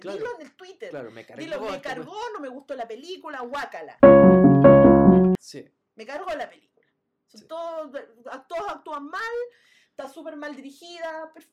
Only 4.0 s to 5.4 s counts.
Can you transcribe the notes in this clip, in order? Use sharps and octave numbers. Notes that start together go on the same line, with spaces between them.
C#2 C#5
F#3
C#3
C#2 C#5
C#2
F#3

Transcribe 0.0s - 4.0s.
Claro. Dilo en el Twitter. Claro, me cargó. Dilo, me cargó, no me gustó la película, guácala.